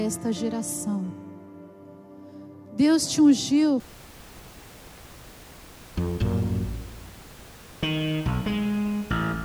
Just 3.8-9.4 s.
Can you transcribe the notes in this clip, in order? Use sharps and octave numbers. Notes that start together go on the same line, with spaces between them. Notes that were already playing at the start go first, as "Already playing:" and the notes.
F2
A1 F#2 A#2
D#3
B1
G#3
A1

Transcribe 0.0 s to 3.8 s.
esta geração. Deus te ungiu